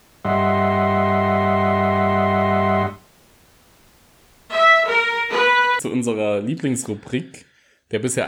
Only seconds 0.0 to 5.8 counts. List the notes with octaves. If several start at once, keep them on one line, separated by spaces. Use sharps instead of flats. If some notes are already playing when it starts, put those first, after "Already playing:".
G2 G3 D#5 E5 F#5 C6
E5
A#4
B4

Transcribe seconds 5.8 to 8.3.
zu unserer Lieblingsrubrik der bisher